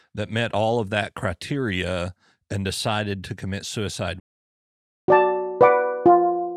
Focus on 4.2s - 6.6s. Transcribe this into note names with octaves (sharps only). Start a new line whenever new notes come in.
F#4 D5 A5
B4 D5 F#5 D6
F4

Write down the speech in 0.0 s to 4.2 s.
that met all of that criteria and decided to commit suicide?